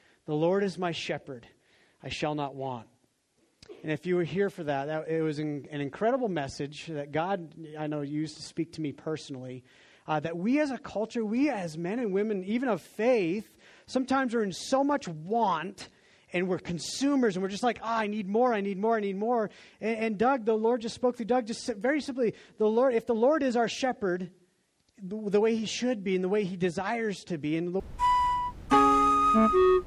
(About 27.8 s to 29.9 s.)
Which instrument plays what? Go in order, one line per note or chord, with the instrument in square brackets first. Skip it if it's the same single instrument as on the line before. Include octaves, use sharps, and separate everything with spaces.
[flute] B5
[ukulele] C#4 G#4 [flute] D#6
[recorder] A3
F#4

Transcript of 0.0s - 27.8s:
The Lord is my shepherd; I shall not want. And if you were here for that, that it was an, an incredible message that God, I know, used to speak to me personally. Uh, that we as a culture, we as men and women, even of faith, sometimes are in so much want and we're consumers and we're just like, ah, oh, I need more, I need more, I need more. And, and, Doug, the Lord just spoke through Doug, just very simply, the Lord, if the Lord is our shepherd, the, the way he should be and the way he desires to be, and the